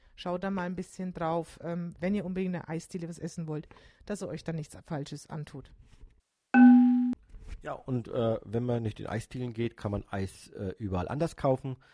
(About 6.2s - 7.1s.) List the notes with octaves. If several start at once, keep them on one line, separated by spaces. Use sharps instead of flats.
B3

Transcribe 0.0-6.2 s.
Schaut da mal ein bisschen drauf, ähm, wenn ihr unbedingt eine Eisdiele was essen wollt, dass ihr euch dann nichts Falsches antut.